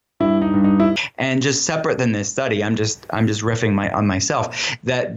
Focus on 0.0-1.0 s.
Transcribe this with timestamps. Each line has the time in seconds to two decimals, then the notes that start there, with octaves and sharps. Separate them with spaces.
0.20 G2 E4
0.42 D#4
0.54 G2
0.64 D#4
0.80 E4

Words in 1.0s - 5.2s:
And just separate than this study, I'm just I'm just riffing my on myself that